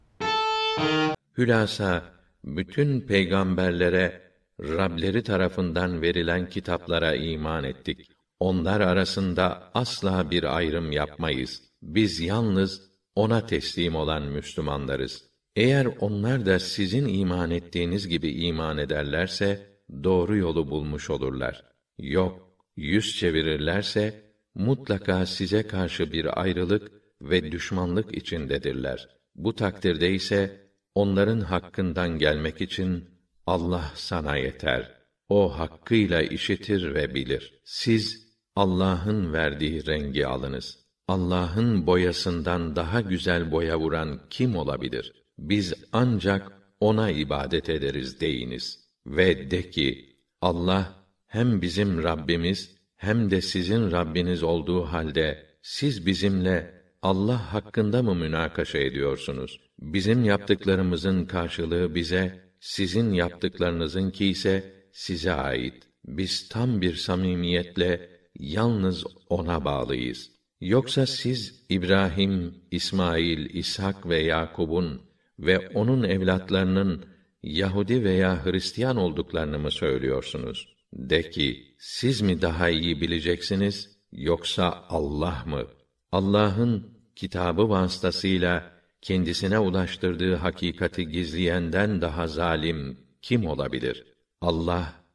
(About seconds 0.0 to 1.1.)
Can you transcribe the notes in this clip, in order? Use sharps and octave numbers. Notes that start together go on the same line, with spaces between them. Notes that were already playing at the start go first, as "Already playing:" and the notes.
A4
D#3